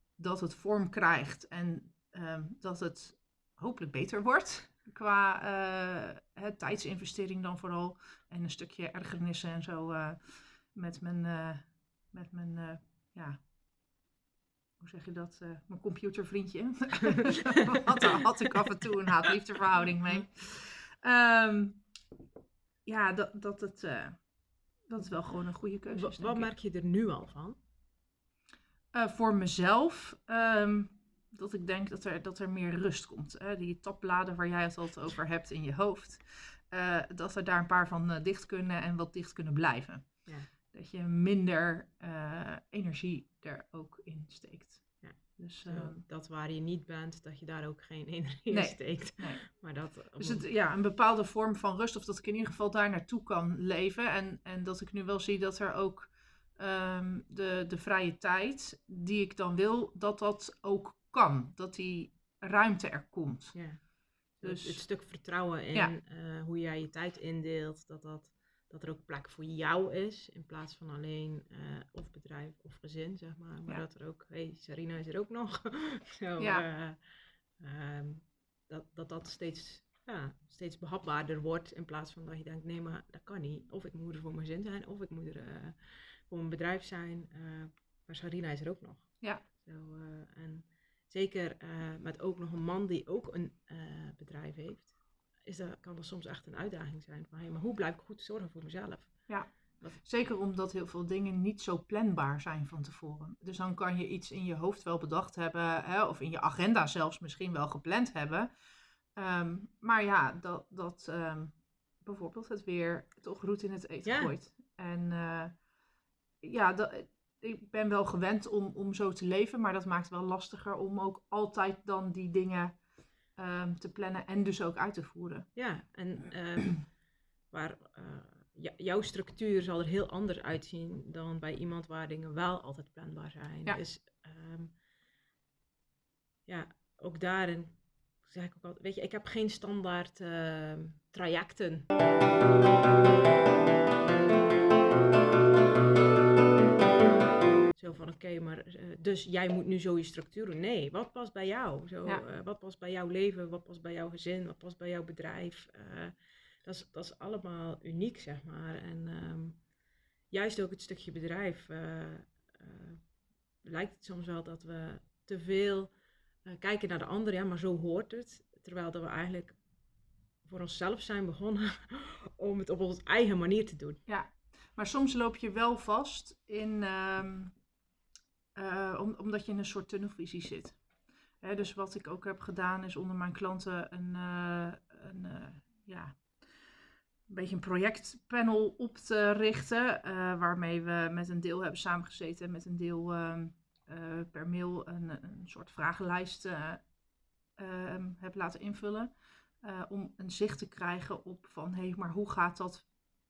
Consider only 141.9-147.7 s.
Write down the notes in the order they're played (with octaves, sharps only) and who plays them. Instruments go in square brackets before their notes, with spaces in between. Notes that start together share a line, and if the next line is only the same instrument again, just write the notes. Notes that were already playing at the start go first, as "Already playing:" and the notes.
Already playing: [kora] G3 D4
E3
G3 D4
B2
G3 C4 G4
B2
G3 C4 G4
E3
B3 D4
E3
B3 D4
F3
A3 C4
F3
A3 C4
B2
A3 D4 F4
B2
A3 D4 F4
B2
B3 D4 A4
B2
B3 D4 A4
A2
G3 B3
A2
G3 B3
F3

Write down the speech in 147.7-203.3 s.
Zo van, oké, maar eh, dus jij moet nu zo je structuur doen. Nee, wat past bij jou? Zo, Ja. eh, wat past bij jouw leven? Wat past bij jouw gezin? Wat past bij jouw bedrijf? Dat, is, dat is allemaal uniek, zeg maar. En ehm, juist ook het stukje bedrijf eh, eh, lijkt het soms wel dat we te veel eh, kijken naar de ander. Ja, maar zo hoort het. Terwijl dat we eigenlijk voor onszelf zijn begonnen om het op onze eigen manier te doen. Ja, maar soms loop je wel vast in, om- omdat je in een soort tunnelvisie zit. Hè, dus wat ik ook heb gedaan is onder mijn klanten een, een, ja, een beetje een projectpanel op te richten. eh, waarmee we met een deel hebben samengezeten en met een deel ehm, eh, per mail een, een soort vragenlijst eh, ehm, heb laten invullen. om een zicht te krijgen op van hé, maar hoe gaat dat